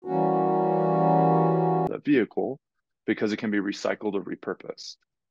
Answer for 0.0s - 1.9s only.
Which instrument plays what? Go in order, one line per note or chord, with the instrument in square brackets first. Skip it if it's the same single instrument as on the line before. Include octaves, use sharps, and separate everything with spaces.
[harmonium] E3 G3 A#3 C#4 F#4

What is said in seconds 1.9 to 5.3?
that vehicle because it can be recycled or repurposed.